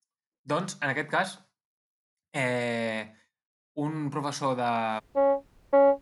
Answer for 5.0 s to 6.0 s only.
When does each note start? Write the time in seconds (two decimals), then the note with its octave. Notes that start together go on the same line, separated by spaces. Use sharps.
5.16 C#4
5.73 C#4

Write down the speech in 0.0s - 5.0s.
Doncs, en aquest cas, eh, un professor de...